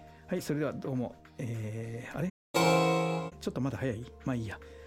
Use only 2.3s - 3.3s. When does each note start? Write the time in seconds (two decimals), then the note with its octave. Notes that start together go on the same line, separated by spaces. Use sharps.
2.55 C#3 E3 A#4 C5 F#5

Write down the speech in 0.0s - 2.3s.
はい、それではどうも、えー、あれ？